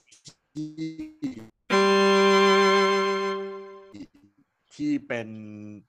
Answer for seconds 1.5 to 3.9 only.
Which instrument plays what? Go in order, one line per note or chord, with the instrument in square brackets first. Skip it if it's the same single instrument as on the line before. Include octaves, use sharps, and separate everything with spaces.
[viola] G3 C6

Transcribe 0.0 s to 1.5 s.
ที่